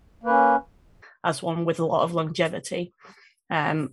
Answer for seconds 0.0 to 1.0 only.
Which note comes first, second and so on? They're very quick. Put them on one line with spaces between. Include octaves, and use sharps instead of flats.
A#3 B4 C#4